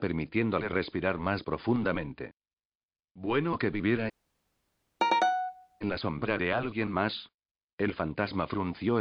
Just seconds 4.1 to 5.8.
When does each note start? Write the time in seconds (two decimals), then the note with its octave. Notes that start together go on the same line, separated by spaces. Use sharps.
5.01 A#4
5.11 A#4
5.22 F#5